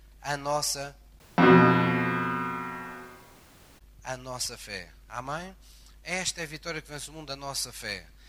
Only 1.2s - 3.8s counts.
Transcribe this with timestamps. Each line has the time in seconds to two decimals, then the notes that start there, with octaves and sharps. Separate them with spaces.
1.38 F2 B2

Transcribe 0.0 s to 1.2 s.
a nossa